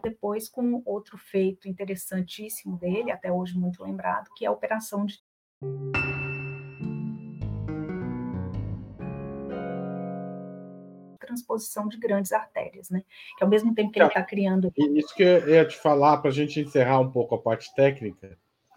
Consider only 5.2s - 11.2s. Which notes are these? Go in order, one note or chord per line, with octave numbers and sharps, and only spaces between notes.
C#3 G4
E7
D3 F3 A3
G#1
D#3
F#3
B2
F#2
G#1
C#2 F#3 D#7
B4 C5 D#5 F5 F#5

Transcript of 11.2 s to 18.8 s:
transposição de grandes artérias, né? Que ao mesmo tempo que ele está criando. Isso que eu ia te falar, para a gente encerrar um pouco a parte técnica,